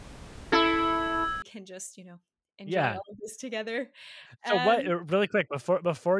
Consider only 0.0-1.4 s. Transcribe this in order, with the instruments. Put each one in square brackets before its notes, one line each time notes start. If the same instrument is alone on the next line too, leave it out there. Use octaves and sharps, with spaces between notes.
[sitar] E4 A4 [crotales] E6 G#6